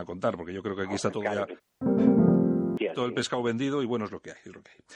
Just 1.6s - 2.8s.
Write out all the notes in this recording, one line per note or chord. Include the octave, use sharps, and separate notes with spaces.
C4
G3 A#3
A3 C4
G3 A#3
F3 A3
G3